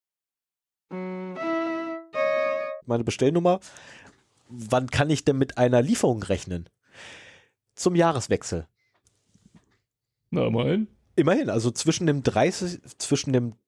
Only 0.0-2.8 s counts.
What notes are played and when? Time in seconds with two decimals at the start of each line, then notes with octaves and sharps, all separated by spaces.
0.91 F#3
1.38 E4 E5
2.14 C#5 D#5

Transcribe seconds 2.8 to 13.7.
meine Bestellnummer. Wann kann ich denn mit einer Lieferung rechnen? Zum Jahreswechsel. Na, immerhin Immerhin, also zwischen dem 30, zwischen dem